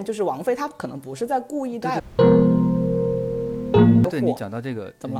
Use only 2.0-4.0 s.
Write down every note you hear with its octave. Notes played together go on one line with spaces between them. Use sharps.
C3 F3 G#3 B3 A#4 C5
A2 F3 A#3 G#4 A#4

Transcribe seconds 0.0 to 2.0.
就是王菲，她可能不是在故意带货。